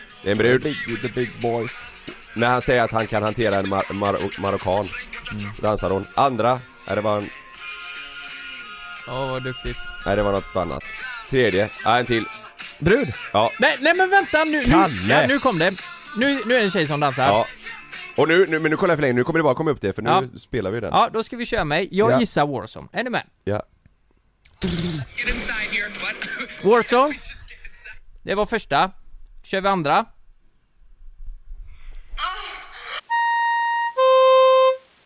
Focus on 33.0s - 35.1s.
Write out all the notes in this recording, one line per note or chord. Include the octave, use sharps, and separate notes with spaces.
A#5
C5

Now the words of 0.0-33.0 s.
det är en brud Big, the big boys När han säger att han kan hantera en mar- mar- marockan Dansar hon Andra, nej det var en, Åh vad duktigt nej det var något annat Tredje, ja en till Brud! Ja, Nej, nej men vänta nu, nu, Kalle! ja, nu kom det Nu, nu är det en tjej som dansar ja Och nu, nu, men nu kollar jag för länge, nu kommer det bara komma upp det för nu Ja. spelar vi den Ja, då ska vi köra mig. Jag Ja. gissar Warzone. Är ni med? Ja, Get inside here. What? Warzone. Det var första. Kör vi andra.